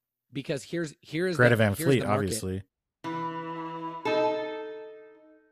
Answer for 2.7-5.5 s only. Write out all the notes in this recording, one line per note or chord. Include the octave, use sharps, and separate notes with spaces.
E3
D#4 A4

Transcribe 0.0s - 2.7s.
because here's here's Greta the, Van here's Fleet, obviously.